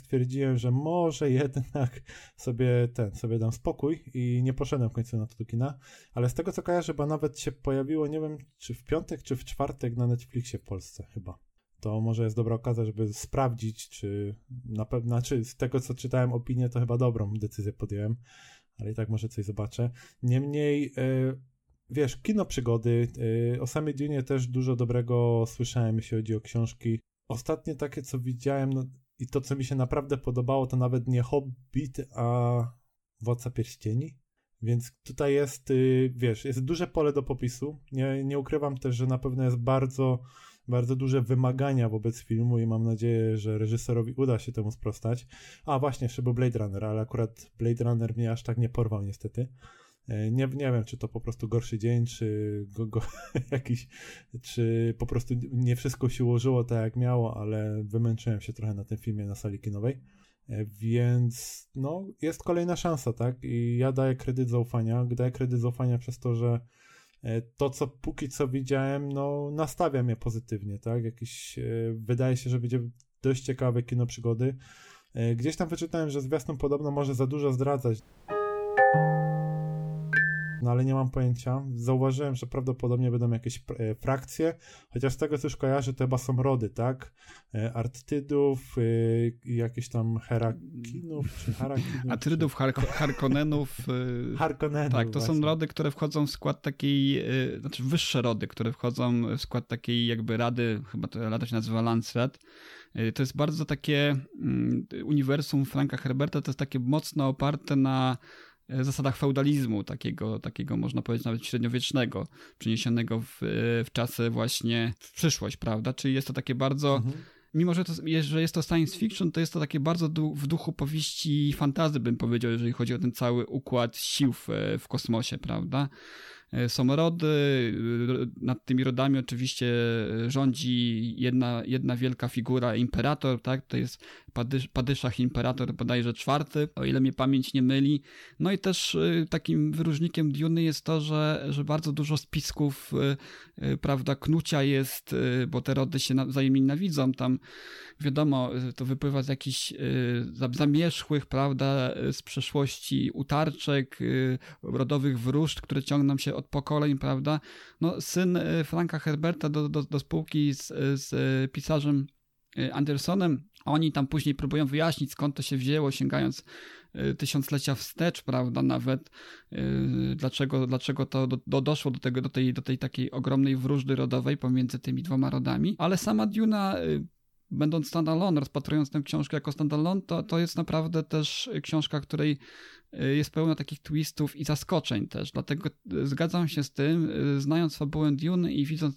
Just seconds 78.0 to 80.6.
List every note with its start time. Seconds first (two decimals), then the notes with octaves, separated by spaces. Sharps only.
78.28 G#4 D#5 G#5
78.77 C5 G5 A6
78.93 D#3
80.13 G6 A6